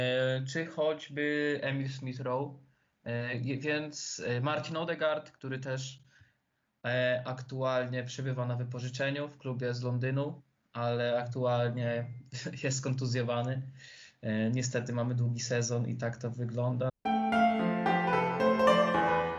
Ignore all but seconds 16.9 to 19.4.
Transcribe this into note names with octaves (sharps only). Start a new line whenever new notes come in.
A3 G5
A3 F5
F3
F3 G4
B4
C3 A4
A3 C5
C5
F3 D5
C5
E2
B4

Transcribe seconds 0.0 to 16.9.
czy choćby Emil Smith-Rowe. E, więc e, Marcin Odegaard, który też e, aktualnie przebywa na wypożyczeniu w klubie z Londynu, ale aktualnie jest kontuzjowany. Niestety mamy długi sezon i tak to wygląda.